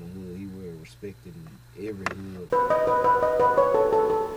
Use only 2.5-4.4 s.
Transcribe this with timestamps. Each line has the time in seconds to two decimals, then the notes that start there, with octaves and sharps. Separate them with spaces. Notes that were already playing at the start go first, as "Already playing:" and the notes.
2.53 B4
2.70 D#5
2.87 B4
3.04 B4
3.23 D#5
3.40 B4
3.58 C#5
3.74 A4
3.93 A4
4.10 A4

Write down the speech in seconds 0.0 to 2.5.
the hood, he well respected in every hood